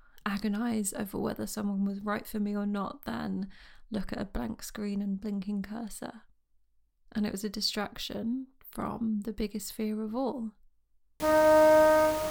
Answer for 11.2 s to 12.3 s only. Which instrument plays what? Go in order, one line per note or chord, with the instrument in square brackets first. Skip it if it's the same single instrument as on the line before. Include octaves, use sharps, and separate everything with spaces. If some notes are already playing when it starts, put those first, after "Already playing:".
[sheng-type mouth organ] D#4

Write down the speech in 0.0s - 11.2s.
agonize over whether someone was right for me or not than look at a blank screen and blinking cursor. And it was a distraction from the biggest fear of all.